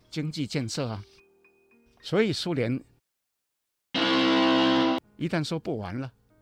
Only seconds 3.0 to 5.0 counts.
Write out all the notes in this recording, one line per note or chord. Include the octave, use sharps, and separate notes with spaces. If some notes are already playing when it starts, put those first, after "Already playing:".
C4 E4